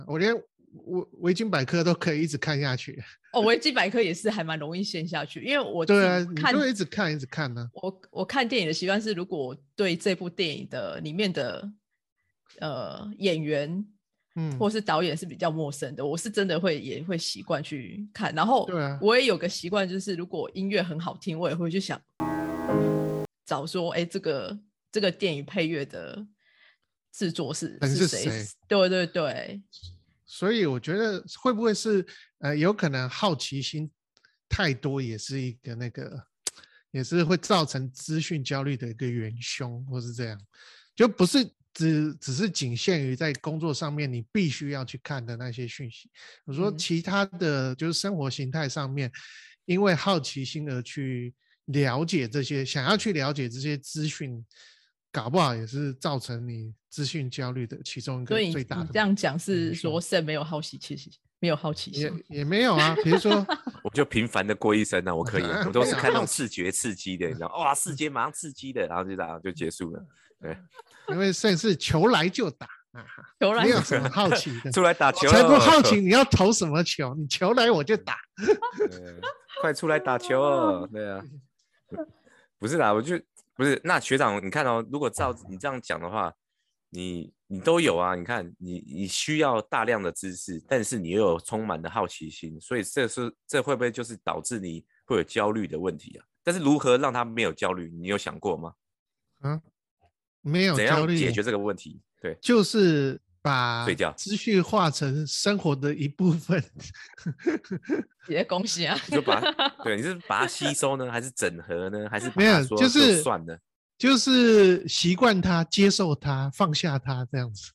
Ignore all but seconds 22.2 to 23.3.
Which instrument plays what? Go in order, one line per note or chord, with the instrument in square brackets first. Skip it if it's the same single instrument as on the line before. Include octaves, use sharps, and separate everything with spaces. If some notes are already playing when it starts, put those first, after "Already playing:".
Already playing: [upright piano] E2 C3 E3 D#4
D#3 G#3 C4